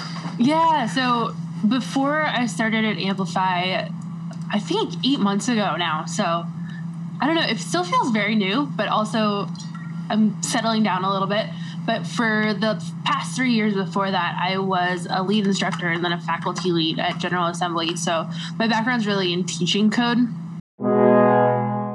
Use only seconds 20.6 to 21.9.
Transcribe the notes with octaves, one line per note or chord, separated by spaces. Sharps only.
B2 G#3